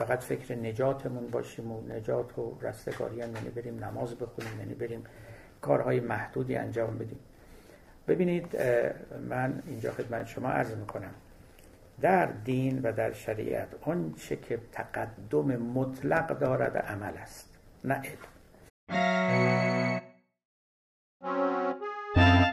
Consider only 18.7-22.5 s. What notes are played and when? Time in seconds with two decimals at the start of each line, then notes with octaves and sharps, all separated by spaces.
18.90 F#3 E5 F5 A#6
19.27 B2 C#7
21.23 F#3 C4 C#4
21.81 G#4
22.16 F#2 C4 C#4 E4 D#5 F5 G5 A5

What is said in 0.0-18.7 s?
فقط فکر نجاتمون باشیم و نجات و رستگاری یعنی بریم نماز بخونیم یعنی بریم کارهای محدودی انجام بدیم. ببینید من اینجا خدمت شما عرض می‌کنم. در دین و در شریعت آنچه که تقدم مطلق دارد عمل است نه علم.